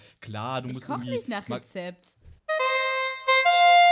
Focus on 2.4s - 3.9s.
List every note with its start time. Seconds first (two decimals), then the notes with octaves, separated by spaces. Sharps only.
2.49 D#5
2.60 C5
3.28 C5
3.46 F5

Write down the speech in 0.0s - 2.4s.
klar, du Ich musst koche irgendwie. nicht nach Rezept.